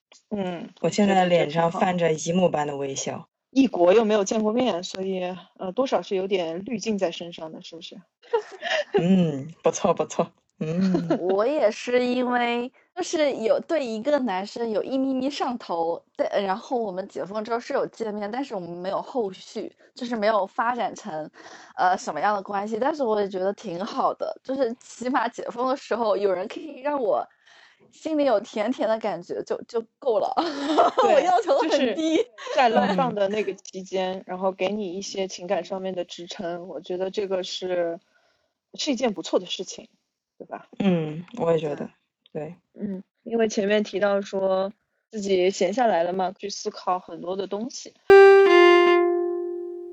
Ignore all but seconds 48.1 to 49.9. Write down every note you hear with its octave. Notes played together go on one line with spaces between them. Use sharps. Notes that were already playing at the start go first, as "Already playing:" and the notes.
Already playing: G4
F4